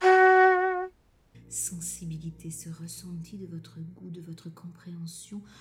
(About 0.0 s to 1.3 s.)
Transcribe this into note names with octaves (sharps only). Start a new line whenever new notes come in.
F#4